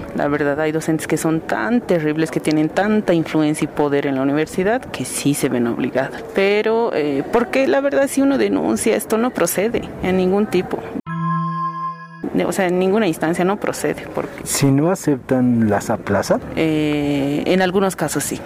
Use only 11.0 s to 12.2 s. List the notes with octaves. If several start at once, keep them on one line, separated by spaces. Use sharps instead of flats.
E3 C6 G#6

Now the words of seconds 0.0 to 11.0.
La verdad, hay docentes que son tan terribles, que tienen tanta influencia y poder en la universidad, que sí se ven obligadas. Pero, eh, porque la verdad, si uno denuncia, esto no procede en ningún tipo,